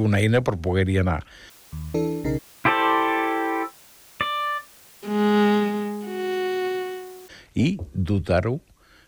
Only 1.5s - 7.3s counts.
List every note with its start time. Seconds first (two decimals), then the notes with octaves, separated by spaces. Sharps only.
1.72 D#2
1.94 E3 D4 A4
2.24 B1 C#3 D#4 A#4 C7
2.65 E4 G4 A4 C5 D5
4.21 D5
5.07 G#3
6.06 F#4